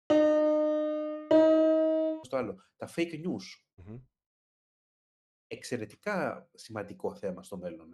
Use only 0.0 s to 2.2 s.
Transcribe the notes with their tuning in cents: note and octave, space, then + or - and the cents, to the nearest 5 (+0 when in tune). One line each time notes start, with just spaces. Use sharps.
D#4 -40
D#4 +30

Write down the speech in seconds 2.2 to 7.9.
στο άλλο. Τα fake news. Μμμ. Εξαιρετικά σημαντικό θέμα στο μέλλον.